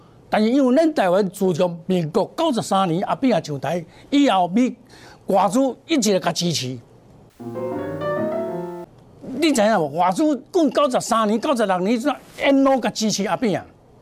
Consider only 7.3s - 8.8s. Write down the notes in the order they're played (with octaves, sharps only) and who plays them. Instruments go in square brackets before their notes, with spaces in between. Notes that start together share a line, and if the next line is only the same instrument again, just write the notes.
[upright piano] A#2
F#3 C5
G2
C#5
D#3
F#3 D5
A2 D#5
F#3 E5
F3